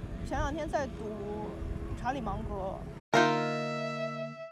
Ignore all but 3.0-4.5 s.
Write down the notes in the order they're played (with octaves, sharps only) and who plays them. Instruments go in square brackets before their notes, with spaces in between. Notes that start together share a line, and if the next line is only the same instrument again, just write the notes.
[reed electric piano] D3 A#3 [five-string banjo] D#4 F4 A#4 [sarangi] E5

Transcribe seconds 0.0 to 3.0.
前两天在读查理芒格，